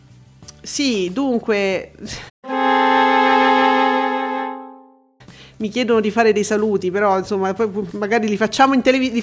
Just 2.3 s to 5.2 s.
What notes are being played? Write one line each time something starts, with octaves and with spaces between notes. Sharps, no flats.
C4 G#4 A4